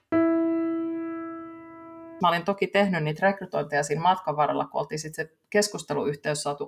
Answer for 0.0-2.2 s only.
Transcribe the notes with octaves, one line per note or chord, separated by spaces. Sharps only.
E4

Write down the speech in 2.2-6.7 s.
Mä olin toki tehnyt niitä rekrytointeja siinä matkan varrella, kun oltiin sitten se keskusteluyhteys saatu